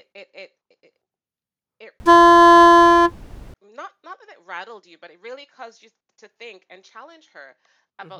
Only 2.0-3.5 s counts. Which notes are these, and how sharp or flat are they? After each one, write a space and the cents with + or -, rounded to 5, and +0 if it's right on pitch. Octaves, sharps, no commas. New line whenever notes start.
F4 -35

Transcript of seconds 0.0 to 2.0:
it, it, it, it, it